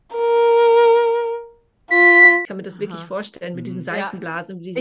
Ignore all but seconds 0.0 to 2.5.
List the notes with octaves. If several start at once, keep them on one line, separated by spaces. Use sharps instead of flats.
A#4
F4 B6